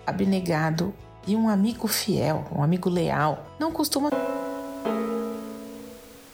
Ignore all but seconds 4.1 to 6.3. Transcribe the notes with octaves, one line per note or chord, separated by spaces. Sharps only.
C4 C#4 B4 E5
A3 G#4 A#4